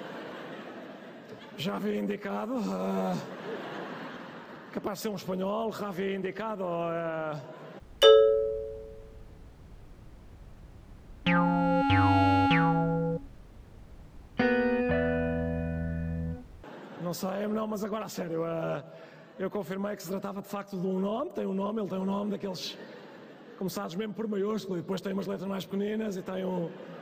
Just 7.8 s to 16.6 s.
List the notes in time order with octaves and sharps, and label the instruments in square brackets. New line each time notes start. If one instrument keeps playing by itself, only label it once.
[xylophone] A4 C#5 F#7
[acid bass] F3 [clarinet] C#4
[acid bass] G2
E3
[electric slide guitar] A#3 G4 A#4 [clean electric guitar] B3
[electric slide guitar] E2 D5 E5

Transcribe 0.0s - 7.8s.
já havia indicado. Uh, capaz de ser um espanhol, Ravi indicado, uh,